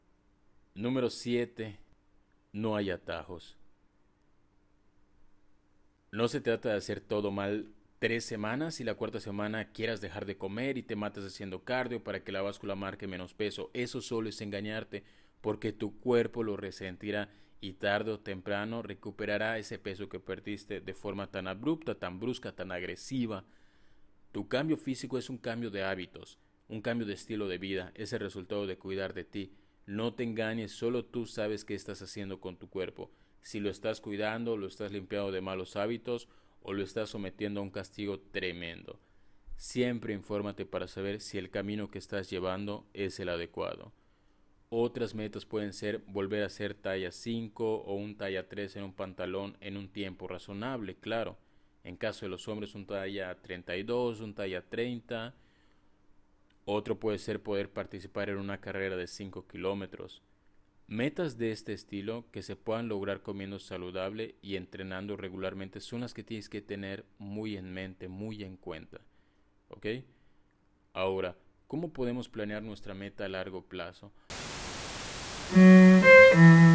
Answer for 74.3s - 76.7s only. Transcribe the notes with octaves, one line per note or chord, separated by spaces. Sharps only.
F#3
C5
E3